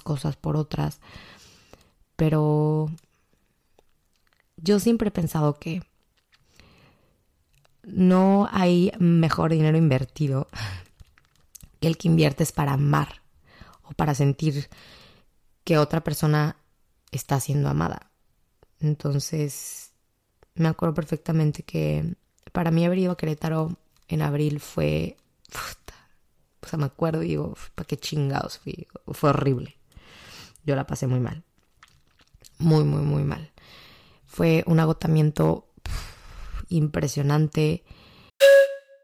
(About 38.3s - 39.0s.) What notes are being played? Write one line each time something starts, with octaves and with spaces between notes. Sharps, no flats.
C#5